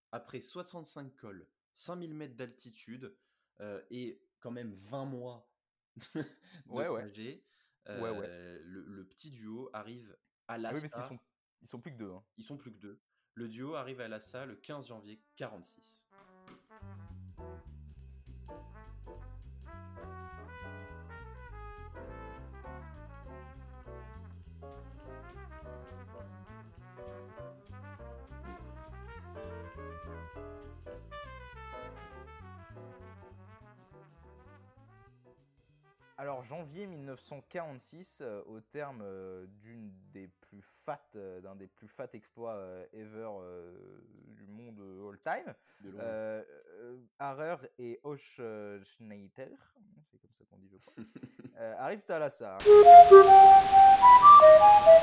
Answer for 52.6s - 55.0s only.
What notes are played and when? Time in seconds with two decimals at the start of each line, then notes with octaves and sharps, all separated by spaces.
52.66 G#4
52.85 F5
53.11 G4
53.27 G5
53.72 G5
54.02 B5
54.23 D6
54.41 D#5
54.61 G#5
54.86 E5